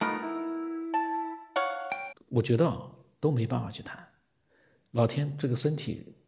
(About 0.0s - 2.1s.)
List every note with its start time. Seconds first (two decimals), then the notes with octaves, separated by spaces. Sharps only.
0.01 A3 B3 D#4 F4 A#4
0.23 E4
0.94 A5
1.56 C#5 F5 F#5
1.92 G5